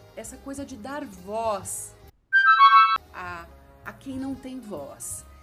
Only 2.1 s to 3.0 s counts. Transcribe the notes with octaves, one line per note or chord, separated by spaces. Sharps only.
G6
E6
C#6
E6